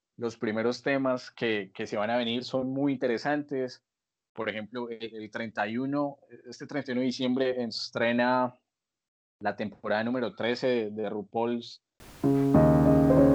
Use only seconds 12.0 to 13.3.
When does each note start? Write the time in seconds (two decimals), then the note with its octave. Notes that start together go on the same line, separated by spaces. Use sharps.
12.24 C#3
12.54 D#2 D#5
12.85 C#3 D#5
13.10 C5
13.17 C#3 C#5